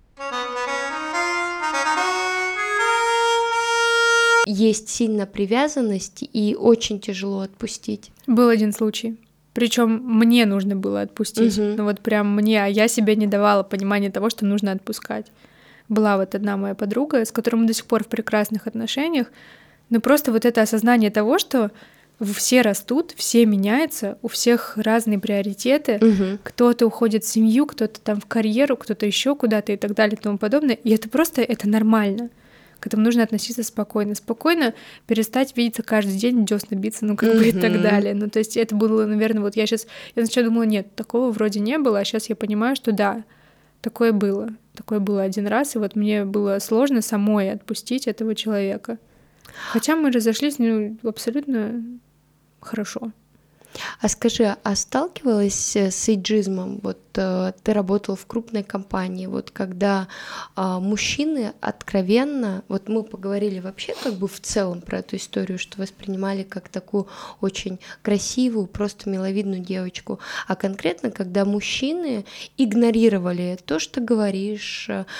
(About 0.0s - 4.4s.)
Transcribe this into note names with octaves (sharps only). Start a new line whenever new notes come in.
C#4
B3
B3
C#4
D#4
F4
D#4
C#4
D#4
F#4
G#4
A#4
A#4